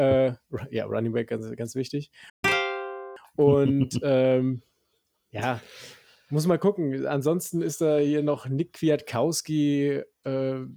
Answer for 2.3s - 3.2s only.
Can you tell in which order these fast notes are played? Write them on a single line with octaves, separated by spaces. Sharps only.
G4 C5 F5